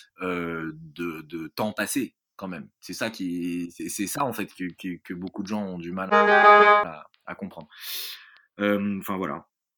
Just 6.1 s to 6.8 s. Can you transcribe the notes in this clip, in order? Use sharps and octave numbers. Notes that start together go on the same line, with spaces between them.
G#3 A#4
G#4
G#3 G4
G#4
G#3
G#3